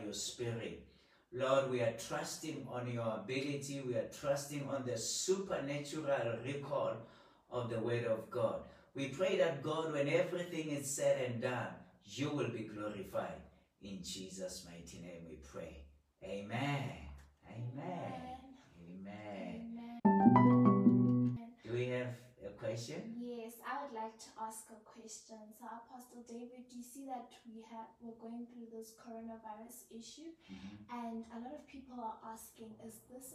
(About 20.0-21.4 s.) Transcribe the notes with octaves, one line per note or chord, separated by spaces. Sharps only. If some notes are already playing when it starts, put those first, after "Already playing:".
G3 A5
G5
B2
B5
B3
C#6
G3 C#6
B2
B3